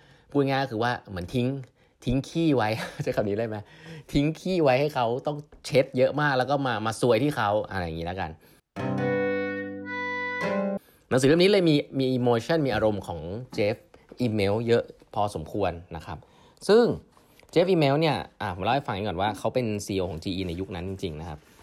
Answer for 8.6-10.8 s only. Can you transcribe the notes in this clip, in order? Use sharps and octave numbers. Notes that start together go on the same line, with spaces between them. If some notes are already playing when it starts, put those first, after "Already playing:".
G2 C3
B3 F#4
B4
G3 G#3 C5